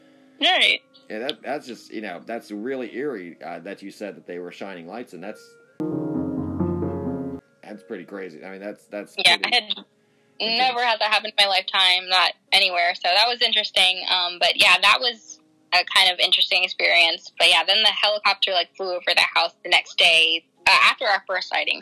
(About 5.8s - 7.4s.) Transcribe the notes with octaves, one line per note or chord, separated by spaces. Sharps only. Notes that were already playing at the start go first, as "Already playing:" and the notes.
Already playing: D#3 F3
C#3
F2
F#1
F3
C#3
F2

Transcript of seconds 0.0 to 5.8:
Right. Yeah, that that's just you know that's really eerie uh, that you said that they were shining lights, and that's